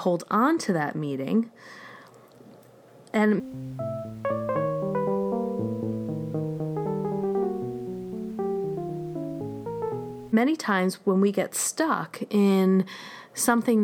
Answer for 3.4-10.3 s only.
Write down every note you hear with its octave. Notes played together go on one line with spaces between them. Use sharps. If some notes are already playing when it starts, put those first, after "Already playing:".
Already playing: C4
C3
A2 E5
A2
C#5
A2 D5
C5
D#3 C#5
G3
B4
G3
A#3
A2
A2
D#3
D#3
D#3
G#4
G3 A4
G#4
G3
G4
A#3 G4
F#4
B2
F#3
A3
F#3 G4
D#3
F4
D#3
C#4 E4
A2 G#4
E3 A#4
A4
B2 G#4